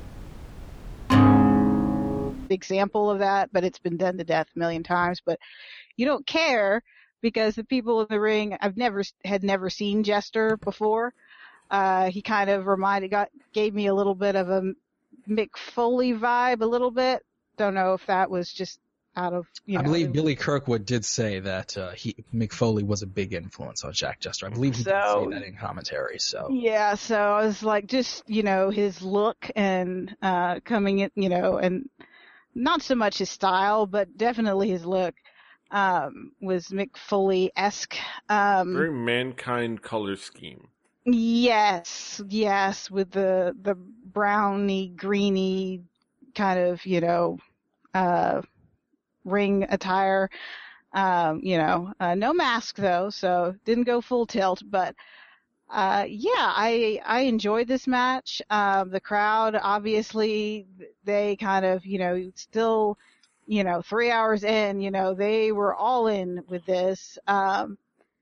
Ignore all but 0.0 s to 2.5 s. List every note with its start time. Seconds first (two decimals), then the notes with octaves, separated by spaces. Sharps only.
1.10 E2 G#2 C#3 C4 D4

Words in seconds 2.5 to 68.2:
example of that, but it's been done to death a million times. But you don't care because the people in the ring, I've never had never seen Jester before. Uh, he kind of reminded, got gave me a little bit of a Mick Foley vibe, a little bit. Don't know if that was just out of you know. I believe Billy Kirkwood did say that uh, he Mick Foley was a big influence on Jack Jester. I believe he did So- say that in commentary. So Yeah, so I was like, just, you know, his look and, uh, coming in, you know, and not so much his style, but definitely his look, um, was Mick Foley-esque. Um, Very mankind color scheme. yes, yes, with the, the browny, greeny kind of, you know, uh, ring attire. Um, you know, uh, no mask though, so didn't go full tilt, but, uh, yeah, I, I enjoyed this match. Um, the crowd, obviously, they kind of, you know, still, you know, three hours in, you know, they were all in with this. Um,